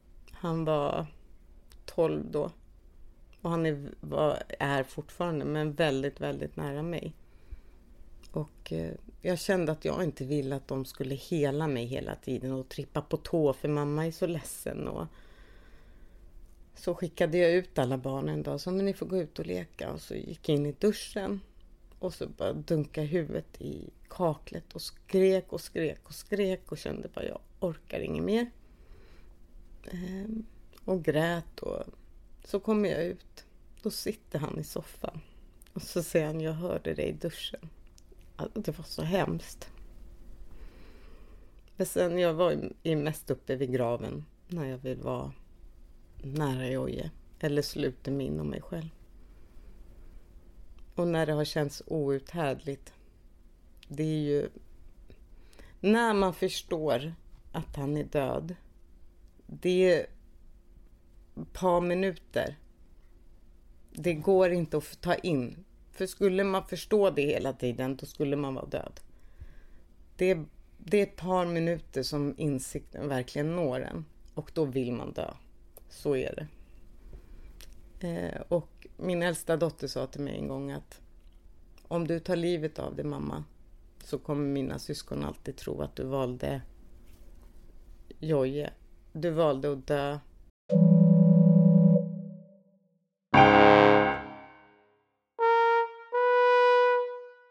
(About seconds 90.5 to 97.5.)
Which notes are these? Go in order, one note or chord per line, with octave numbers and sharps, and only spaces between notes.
E3 F#3 G3
C#2 G#2 G5
A#4
B4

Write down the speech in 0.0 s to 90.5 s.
Han var 12 då. Och han är, var, är fortfarande, men väldigt, väldigt nära mig. Och eh, jag kände att jag inte ville att de skulle hela mig hela tiden och trippa på tå för mamma är så ledsen. Och så skickade jag ut alla barnen en dag, så men ni får gå ut och leka. Och så gick jag in i duschen och så bara dunka huvudet i kaklet och skrek och skrek och skrek och kände bara jag orkar inget mer. Ehm, och grät och så kommer jag ut. Då sitter han i soffan. Och så säger han, jag hörde dig i duschen. Alltså, det var så hemskt. Men sen jag var ju mest uppe vid graven när jag vill vara nära Jojje. Eller sluta min och mig själv. Och när det har känts outhärdligt. Det är ju när man förstår att han är död. Det är ett par minuter. Det går inte att ta in. För skulle man förstå det hela tiden, då skulle man vara död. Det är, det är ett par minuter som insikten verkligen når en. Och då vill man dö. Så är det. Eh, och min äldsta dotter sa till mig en gång att om du tar livet av dig mamma så kommer mina syskon alltid tro att du valde Jojje. Du valde att dö